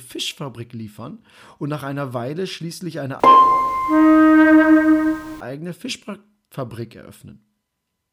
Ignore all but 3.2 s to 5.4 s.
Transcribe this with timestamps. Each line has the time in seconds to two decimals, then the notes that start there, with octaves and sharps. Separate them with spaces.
3.24 C6
3.88 D#4